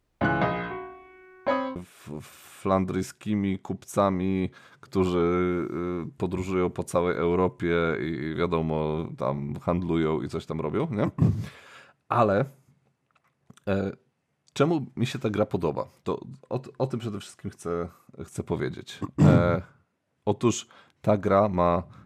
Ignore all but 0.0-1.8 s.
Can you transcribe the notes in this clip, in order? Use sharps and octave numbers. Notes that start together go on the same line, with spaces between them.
C#2 E3 F#6
A#1 D#5
F#4
C4 C#5 B5 D#6